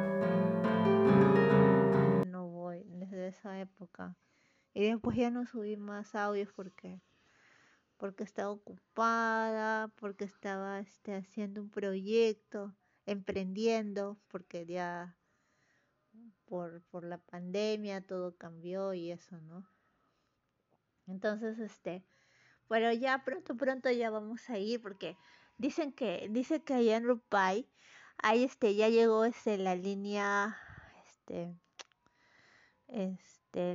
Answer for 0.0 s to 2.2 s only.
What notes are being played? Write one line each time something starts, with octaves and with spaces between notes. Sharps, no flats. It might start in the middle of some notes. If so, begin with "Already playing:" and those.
Already playing: E3 G3 C#5
A2 F3
A2 F3 C5
G4
F2 C#3 E3 G3 G#4
G#4
A#4
F2 C#3 E3 G3
F#2 C#3 F3